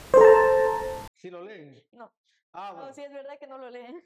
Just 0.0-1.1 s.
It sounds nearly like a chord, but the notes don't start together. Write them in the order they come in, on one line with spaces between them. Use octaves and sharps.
C5 A4 A#5 A5